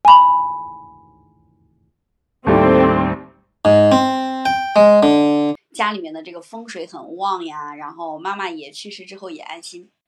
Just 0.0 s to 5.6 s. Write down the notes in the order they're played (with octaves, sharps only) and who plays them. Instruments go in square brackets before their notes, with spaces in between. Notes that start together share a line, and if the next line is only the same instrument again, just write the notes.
[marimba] G#5 B5
[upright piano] D#2 A2 G3 [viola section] C4 [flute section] A4 G5 D6
[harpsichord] G#2
C4
G5
G#3
D3